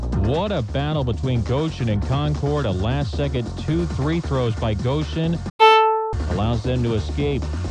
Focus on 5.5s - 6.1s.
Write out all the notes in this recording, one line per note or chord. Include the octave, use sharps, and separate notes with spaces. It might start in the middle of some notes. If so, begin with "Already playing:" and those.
A4